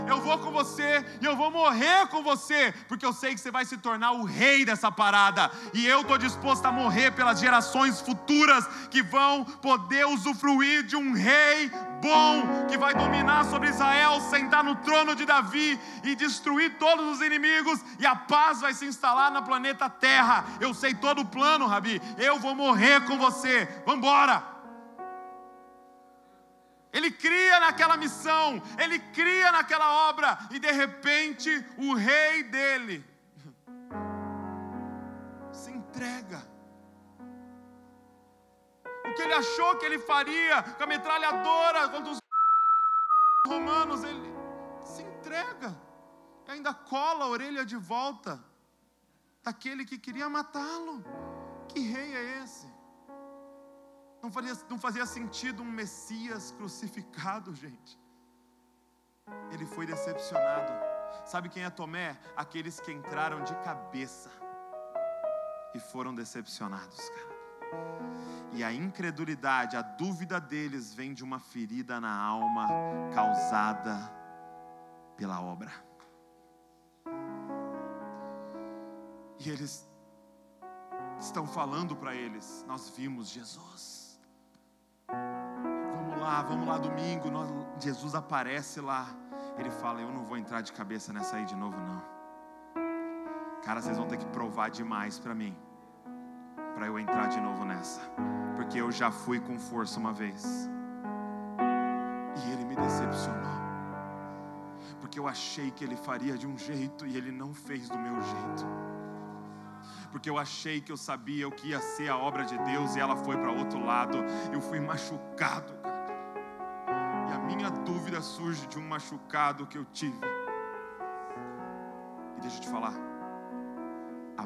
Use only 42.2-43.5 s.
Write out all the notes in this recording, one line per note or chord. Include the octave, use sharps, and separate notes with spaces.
E6
D#6